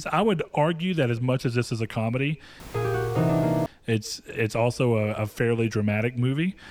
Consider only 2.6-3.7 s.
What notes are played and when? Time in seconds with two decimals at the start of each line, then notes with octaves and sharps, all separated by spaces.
2.74 A#2 G#4
2.84 G4
2.94 F#4
3.15 C3 E3 D#4
3.29 D4
3.43 A#3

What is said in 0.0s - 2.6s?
I would argue that as much as this is a comedy,